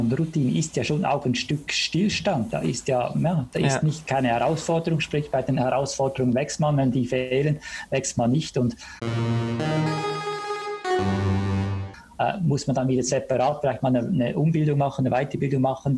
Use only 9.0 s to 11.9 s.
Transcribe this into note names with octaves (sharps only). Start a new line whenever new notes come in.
A#2
D#3
G#4
F#4
G2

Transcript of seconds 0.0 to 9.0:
Und Routine ist ja schon auch ein Stück Stillstand. Da ist ja, ja da ist ja. nicht keine Herausforderung, sprich bei den Herausforderungen wächst man, wenn die fehlen, wächst man nicht und